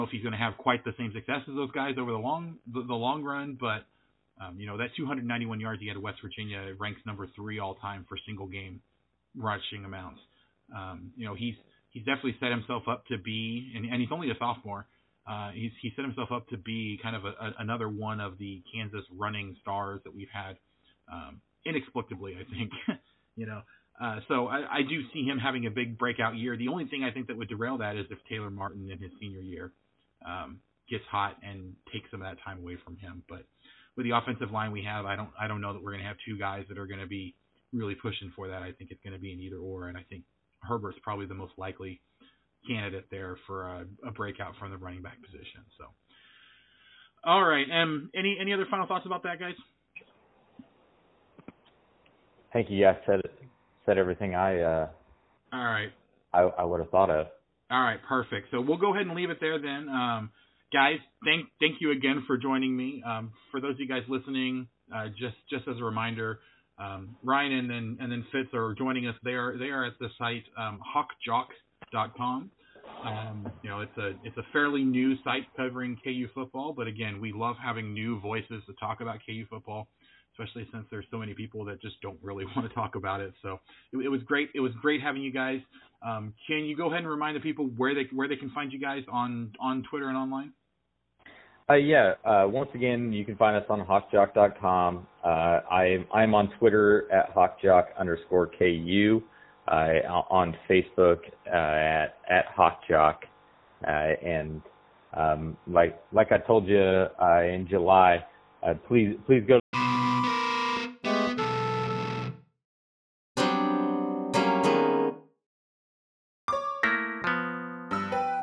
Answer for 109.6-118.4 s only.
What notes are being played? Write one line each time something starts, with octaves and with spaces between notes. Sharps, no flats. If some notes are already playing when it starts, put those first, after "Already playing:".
C2 B2 B5 C6 D6
B3 A#4
G#3 A3 B3 G4
B1 E2 A4
A4
F#3 G3 B3 C4 D4
F#3 G3 A#3 C#4
D#3 G#3 A#3 B3
C#5 D6
A3 A#3 E4 A#6
F3 B3
G2 E6
B4 G5